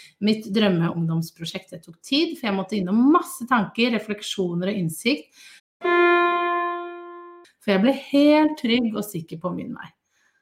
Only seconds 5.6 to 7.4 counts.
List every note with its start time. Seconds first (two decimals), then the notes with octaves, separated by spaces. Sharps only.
5.82 F4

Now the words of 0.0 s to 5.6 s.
mitt drømmeungdomsprosjekt. Det tok tid, for jeg måtte innom masse tanker, refleksjoner og innsikt,